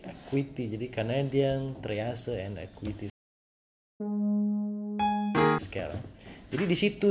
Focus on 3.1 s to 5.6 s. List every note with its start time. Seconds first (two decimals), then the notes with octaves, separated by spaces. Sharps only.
4.00 G#3
4.99 G#5
5.35 D#3 A#3 G#4 A#4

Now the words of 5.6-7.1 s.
Scale. Jadi di situ